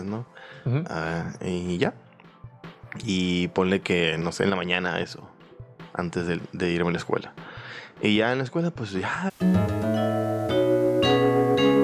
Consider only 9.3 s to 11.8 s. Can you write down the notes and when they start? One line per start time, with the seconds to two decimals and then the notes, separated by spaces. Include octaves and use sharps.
9.40 F#3 D#4 A4 E5
9.54 G#2
9.68 G#2
9.82 A2
9.94 E4 A4 D#5 F#5
10.49 B2 D#4 F#4 C#5
11.03 B2 C#4 G#4 B4 F#5
11.57 C#3 G#3 C#4 G#4 B4